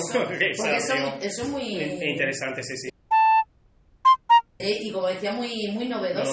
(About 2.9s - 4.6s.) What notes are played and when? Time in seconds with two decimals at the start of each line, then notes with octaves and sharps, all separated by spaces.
3.11 A5
4.05 C6
4.30 A#5